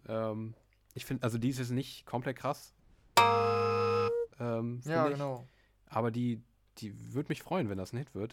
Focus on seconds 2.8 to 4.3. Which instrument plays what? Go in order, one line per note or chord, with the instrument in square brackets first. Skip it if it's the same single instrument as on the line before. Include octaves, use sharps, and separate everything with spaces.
[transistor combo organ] G#2 D#6 E6 [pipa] A#3 [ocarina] A#4